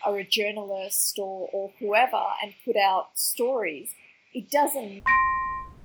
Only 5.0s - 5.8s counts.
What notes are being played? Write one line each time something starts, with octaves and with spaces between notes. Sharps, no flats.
C6 A#6 D7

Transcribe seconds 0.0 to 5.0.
are a journalist or, or whoever and put out stories. It doesn't